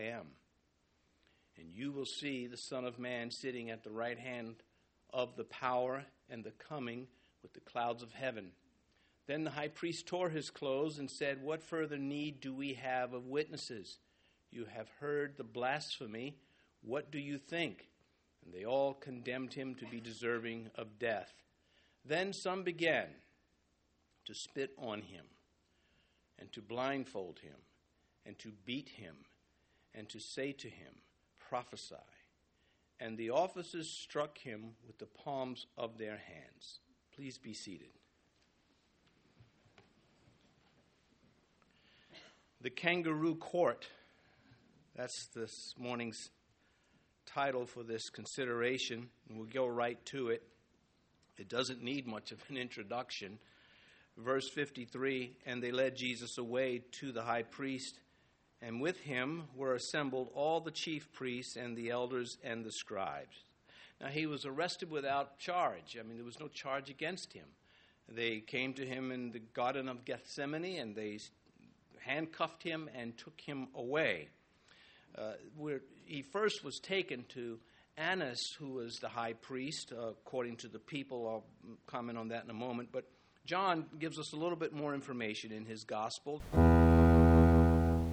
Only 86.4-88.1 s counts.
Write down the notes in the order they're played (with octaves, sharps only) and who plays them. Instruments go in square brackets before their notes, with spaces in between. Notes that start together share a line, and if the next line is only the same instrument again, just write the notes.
[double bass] E2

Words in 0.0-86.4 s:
am. And you will see the Son of Man sitting at the right hand of the power and the coming with the clouds of heaven. Then the high priest tore his clothes and said, What further need do we have of witnesses? You have heard the blasphemy. What do you think? And they all condemned him to be deserving of death. Then some began to spit on him, and to blindfold him, and to beat him, and to say to him, Prophesy. And the officers struck him with the palms of their hands. Please be seated. The kangaroo court that's this morning's title for this consideration, and we'll go right to it. It doesn't need much of an introduction. Verse 53 And they led Jesus away to the high priest, and with him were assembled all the chief priests and the elders and the scribes. Now he was arrested without charge. I mean, there was no charge against him. They came to him in the Garden of Gethsemane and they handcuffed him and took him away uh, where he first was taken to Annas, who was the high priest, uh, according to the people. I'll comment on that in a moment. But John gives us a little bit more information in his gospel,